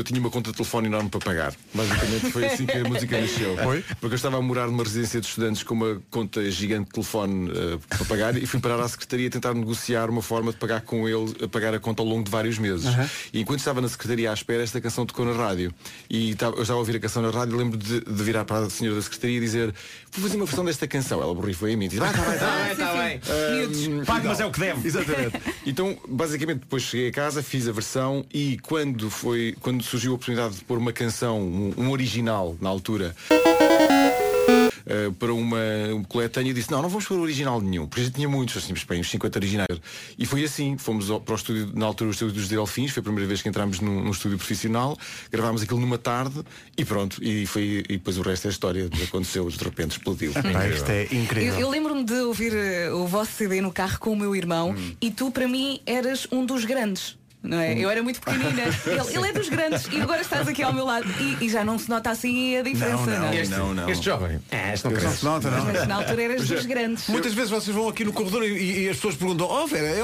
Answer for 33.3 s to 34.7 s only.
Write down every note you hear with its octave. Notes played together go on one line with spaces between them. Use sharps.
D#4 B4
E4 G#5
D#4 C#5
E4
D#4 E5
C#4 F#5
B4
G#4
B4
B3 A4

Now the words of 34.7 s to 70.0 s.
eh, para uma um coletânea, disse, não, não vamos pôr original nenhum, porque já tinha muitos, assim, bem, uns 50 originais. E foi assim, fomos ao- para o estúdio, na altura o estúdio dos Delfins, foi a primeira vez que entramos num, num estúdio profissional, gravámos aquilo numa tarde e pronto, e foi e depois o resto é história, aconteceu, de repente explodiu. Pá, isto é Eu, incrível eu lembro-me de ouvir eh, o vosso No carro com o meu irmão e tu para mim eras um dos grandes. Não é? Eu era muito pequenina. Ele, ele é dos grandes e agora estás aqui ao meu lado e, e já não se nota assim a diferença, não, é? Este, Não, não. este jovem. É, este não não cresce. se nota não Mas na altura eras dos grandes. Muitas vezes vocês vão aqui no corredor e, e as pessoas perguntam, oh Vera, é